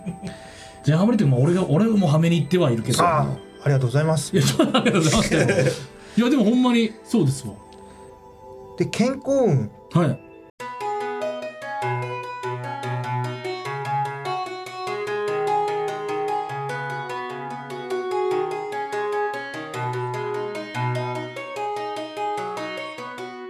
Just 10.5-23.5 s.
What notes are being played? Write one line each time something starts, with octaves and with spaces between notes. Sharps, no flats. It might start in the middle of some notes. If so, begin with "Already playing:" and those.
B3
G#4
B3
D#5
D#5
C#4
B2
B4
B4
B2
C#4
B2
B2
D#4
F#4
C#3
C#3
C#3
F#4
F#4
F#4
G#3
G#3
D#3
G#4
D#3
G#3
D#3
G#4
C#3
B3
F#4
B3
C#3
B3
F#4
F#4
G#4
D#3
G#4
C#4
G#3
C#4
C#4
D#3
B2
B2
G#3
D#4
D#4
B2
D#4
D#4
C#5
G#4
D#4
D#4
G#4
F#3
D#4
C#5
B3
F#4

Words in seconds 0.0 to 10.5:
全ハマりって俺が俺もはめに行ってはいるけど。ああありがとうございます。いやありがとうございます。いやでもほんまにそうですわ。で健康運。はい。